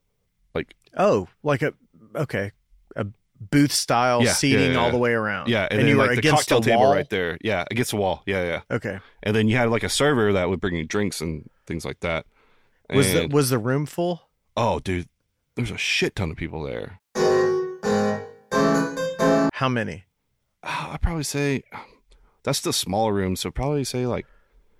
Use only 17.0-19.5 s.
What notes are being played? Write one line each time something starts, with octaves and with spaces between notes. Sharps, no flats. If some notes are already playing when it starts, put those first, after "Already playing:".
G#2 D#3 G#3 B3 F#4
G#2 D#3 G#3 B3
C#2 C#3 E3 A3 C5
B4
C5
C#2 C#3 E3 A3 C5